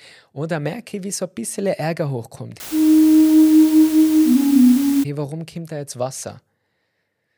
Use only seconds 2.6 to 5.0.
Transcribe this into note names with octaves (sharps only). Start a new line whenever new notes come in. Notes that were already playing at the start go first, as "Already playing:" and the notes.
D#4
B3
C#4
B3
C#4